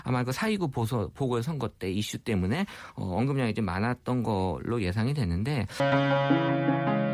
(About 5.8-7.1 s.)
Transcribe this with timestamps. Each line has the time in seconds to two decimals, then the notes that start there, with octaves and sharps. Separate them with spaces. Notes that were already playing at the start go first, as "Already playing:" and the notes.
Already playing: C#3 C#4
5.92 C#3
6.10 C#4
6.30 E3
6.48 C#3
6.68 E3
6.87 G#3